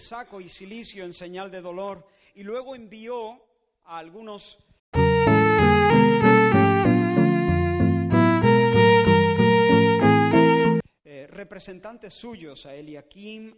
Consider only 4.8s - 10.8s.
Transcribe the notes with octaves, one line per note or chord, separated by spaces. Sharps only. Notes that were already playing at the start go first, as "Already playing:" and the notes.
E2 C#3 F#3 A#4
A2 E3 G#3 C#4 E4 A4
F2 D3 G3 A#3 G#4
C3 D#3 G#3 B3 A#4
B2 G3 A#3 C#4 A4
G#2 F3 A3 C#4 G4
A#2 F#3 B3 D4 F4
D3 F3 A3 C#4
F2 D3 F3
G2 E3 A3 C4
A2 F#3 B3 E4
B2 G#3 B3 A#4
A2 F#3 A3 A#4
G2 E3 G3 A#4
A#2 F#3 A3 A#4
A2 F3 A3 C#4
A2 E3 A3 C4 E4 G#4
E3 A3 C4 E4 A#4
E3 A3